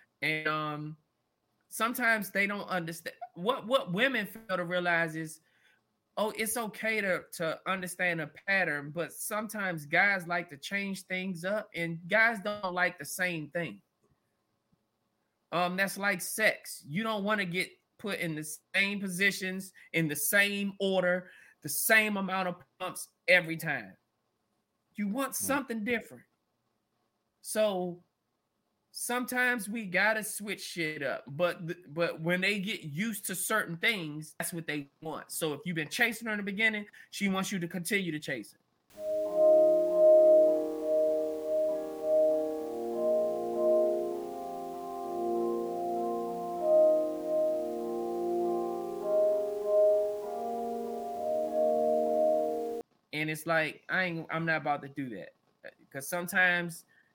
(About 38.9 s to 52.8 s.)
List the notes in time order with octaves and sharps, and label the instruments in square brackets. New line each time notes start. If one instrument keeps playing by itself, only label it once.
[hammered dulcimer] G#2
F3 G#3 D#4
G#2
F3 G#3 D#4
D#3
G3 C#4 G4
D#3
G3 C#4 G4
D#3
G3 C#4 G4
D#3
G3 C#4 G4
A#2
F3 G#3 C4
A#2
F3 G#3 C4
C3
F3 C4 G4
C3
F3 C4 G4
A#2
F3 C4
A#2
F3 C4
F3
C4 D#4 A#4
F3
C4 D#4 A#4
A#2
F3 C4 G4
A#2
F3 C4 G4
C#3
G#3 C#4 G4
C#3
G#3 C#4 G4
C#3
G3 A#3
C#3
G3 A#3
G#2
D#3 A#3 C#4
G#2
D#3 A#3 C#4
C#3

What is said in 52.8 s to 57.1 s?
And it's like i ain't i'm not about to do that. Because sometimes